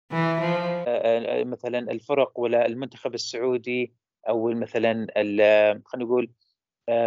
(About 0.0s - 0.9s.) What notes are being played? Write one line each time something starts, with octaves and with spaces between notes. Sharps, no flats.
E3
F3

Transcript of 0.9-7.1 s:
مثلا الفرق ولا المنتخب السعودي أو مثلا خلينا نقول